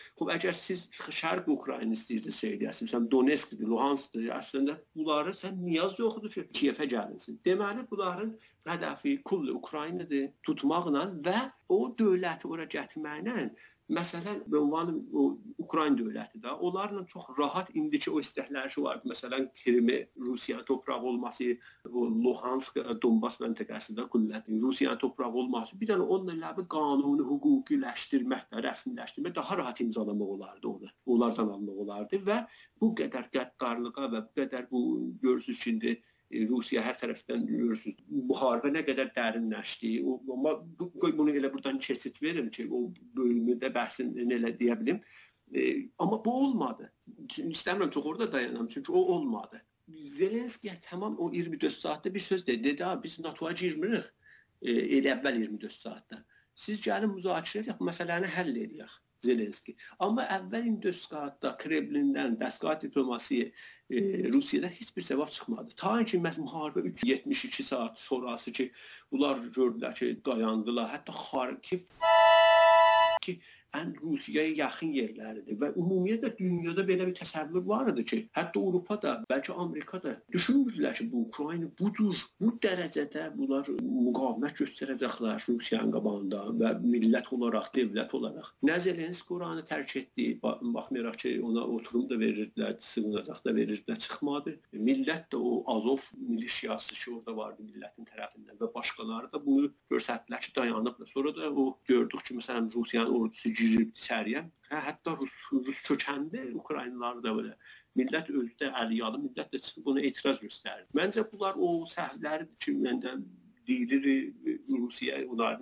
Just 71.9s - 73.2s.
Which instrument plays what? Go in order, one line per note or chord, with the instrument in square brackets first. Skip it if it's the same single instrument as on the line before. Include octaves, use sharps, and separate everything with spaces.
[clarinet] E5 [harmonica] A5 B5